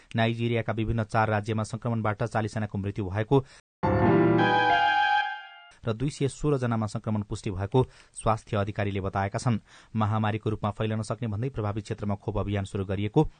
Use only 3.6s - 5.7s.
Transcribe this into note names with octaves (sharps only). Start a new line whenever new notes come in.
D1 G2 A5
A#2 E3 G3
D#4 B4 G5 G#5
F5